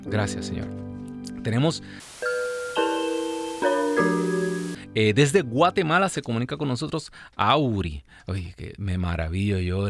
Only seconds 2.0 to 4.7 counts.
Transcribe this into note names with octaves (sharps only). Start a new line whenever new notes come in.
B4 F6
E4 A#4 B4 A5 E7 G7
D4 A#4 C#5 B5
F3 D4 F#4 G4 G#6